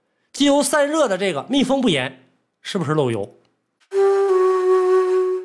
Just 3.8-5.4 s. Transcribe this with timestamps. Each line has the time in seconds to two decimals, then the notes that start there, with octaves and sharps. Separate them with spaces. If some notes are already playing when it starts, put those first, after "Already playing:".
3.93 G4
4.29 F#4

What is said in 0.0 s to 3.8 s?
机油散热的这个密封不严是不是漏油？